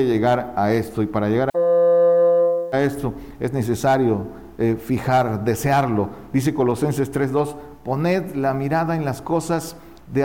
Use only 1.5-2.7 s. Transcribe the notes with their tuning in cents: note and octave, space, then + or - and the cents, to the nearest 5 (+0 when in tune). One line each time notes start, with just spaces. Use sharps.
F3 -30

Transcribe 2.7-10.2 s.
a esto es necesario eh, fijar, desearlo. Dice Colosenses 3.2, poned la mirada en las cosas de